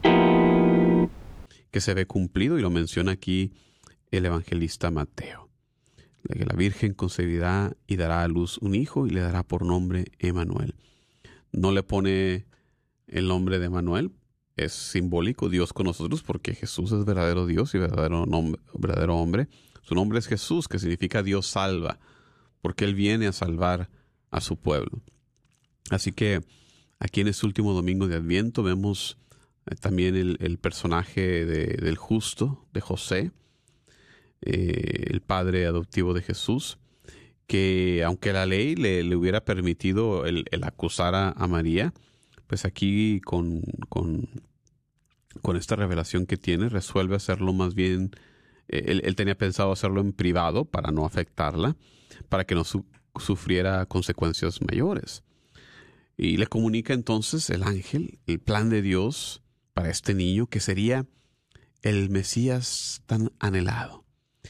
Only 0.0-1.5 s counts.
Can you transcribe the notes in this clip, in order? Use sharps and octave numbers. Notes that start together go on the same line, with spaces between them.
F3 A#3 B3 D#4 E4 G4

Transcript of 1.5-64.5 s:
que se ve cumplido y lo menciona aquí el evangelista Mateo. De que la Virgen concebirá y dará a luz un hijo y le dará por nombre Emanuel. No le pone el nombre de Emanuel, es simbólico Dios con nosotros porque Jesús es verdadero Dios y verdadero, nombre, verdadero hombre. Su nombre es Jesús, que significa Dios salva, porque Él viene a salvar a su pueblo. Así que aquí en este último domingo de Adviento vemos eh, también el, personaje de- del justo, de José, eh, el padre adoptivo de Jesús, que aunque la ley le, hubiera permitido el, acusar a, María, pues aquí con, con, esta revelación que tiene, resuelve hacerlo más bien, eh, él, tenía pensado hacerlo en privado para no afectarla, para que no su- sufriera consecuencias mayores. Y le comunica entonces el ángel el plan de Dios para este niño que sería el Mesías tan anhelado,